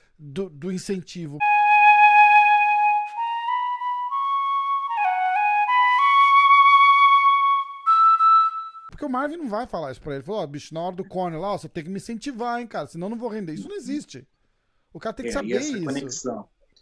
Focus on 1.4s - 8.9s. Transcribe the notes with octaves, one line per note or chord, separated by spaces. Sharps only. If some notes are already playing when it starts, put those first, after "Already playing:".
Already playing: G#5
A#5
B5
B5
C#6
A#5
G#5
F#5
G#5
B5
C#6
E6
E6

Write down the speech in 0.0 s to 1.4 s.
do, do, incentivo.